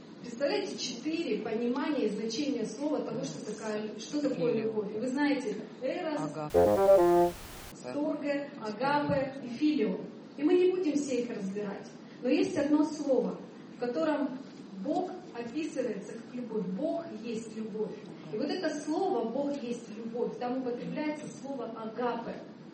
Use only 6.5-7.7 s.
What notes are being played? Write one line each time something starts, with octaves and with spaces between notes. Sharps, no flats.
F2
G#2
G3
G3
F3